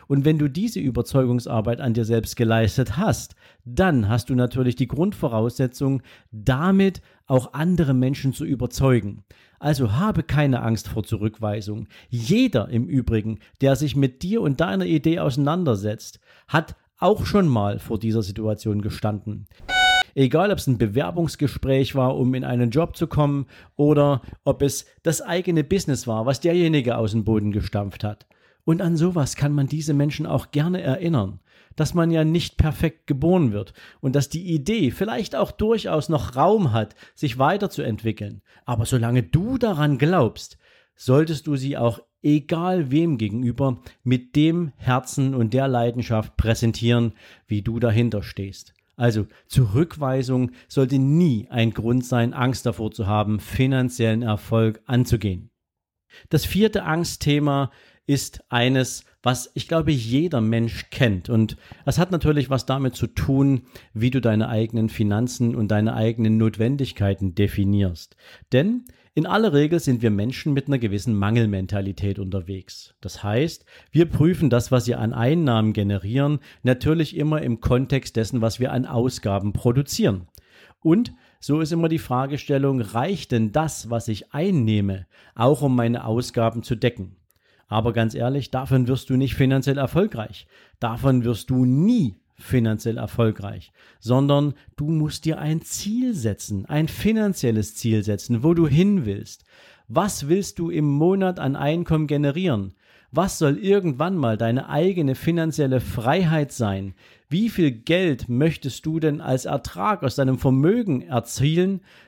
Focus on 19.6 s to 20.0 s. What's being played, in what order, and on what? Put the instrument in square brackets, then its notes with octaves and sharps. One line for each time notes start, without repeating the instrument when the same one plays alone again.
[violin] F#5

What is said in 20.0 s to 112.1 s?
Egal, ob es ein Bewerbungsgespräch war, um in einen Job zu kommen, oder ob es das eigene Business war, was derjenige aus dem Boden gestampft hat. Und an sowas kann man diese Menschen auch gerne erinnern, dass man ja nicht perfekt geboren wird und dass die Idee vielleicht auch durchaus noch Raum hat, sich weiterzuentwickeln. Aber solange du daran glaubst, solltest du sie auch egal wem gegenüber, mit dem Herzen und der Leidenschaft präsentieren, wie du dahinter stehst. Also Zurückweisung sollte nie ein Grund sein, Angst davor zu haben, finanziellen Erfolg anzugehen. Das vierte Angstthema ist eines, was ich glaube jeder Mensch kennt. Und es hat natürlich was damit zu tun, wie du deine eigenen Finanzen und deine eigenen Notwendigkeiten definierst. Denn in aller Regel sind wir Menschen mit einer gewissen Mangelmentalität unterwegs. Das heißt, wir prüfen das, was wir an Einnahmen generieren, natürlich immer im Kontext dessen, was wir an Ausgaben produzieren. Und so ist immer die Fragestellung, reicht denn das, was ich einnehme, auch um meine Ausgaben zu decken? Aber ganz ehrlich, davon wirst du nicht finanziell erfolgreich. Davon wirst du nie finanziell erfolgreich, sondern du musst dir ein Ziel setzen, ein finanzielles Ziel setzen, wo du hin willst. Was willst du im Monat an Einkommen generieren? Was soll irgendwann mal deine eigene finanzielle Freiheit sein? Wie viel Geld möchtest du denn als Ertrag aus deinem Vermögen erzielen,